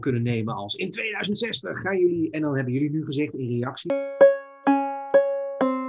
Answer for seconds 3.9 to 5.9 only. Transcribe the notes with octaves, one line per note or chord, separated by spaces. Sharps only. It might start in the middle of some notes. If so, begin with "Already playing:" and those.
Already playing: C#4
C#5
C#4
C#5
C4